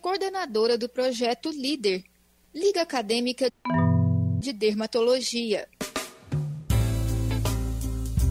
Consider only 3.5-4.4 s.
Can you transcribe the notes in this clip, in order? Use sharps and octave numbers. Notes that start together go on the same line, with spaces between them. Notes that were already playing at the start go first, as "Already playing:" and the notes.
G2 B2 E3 B3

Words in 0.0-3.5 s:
coordenadora do projeto LÍDER, Liga Acadêmica